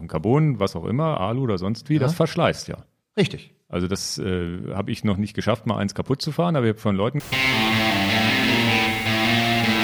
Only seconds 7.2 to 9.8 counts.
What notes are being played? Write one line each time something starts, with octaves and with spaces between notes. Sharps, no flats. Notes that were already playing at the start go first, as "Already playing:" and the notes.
C3
A2
A2
G2
A2
C3
A2
A#2
A2
A2
A#2
A2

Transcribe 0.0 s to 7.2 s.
ein Carbon, was auch immer, Alu oder sonst wie, das verschleißt ja. Richtig. Also das äh, habe ich noch nicht geschafft, mal eins kaputt zu fahren, aber ich habe von Leuten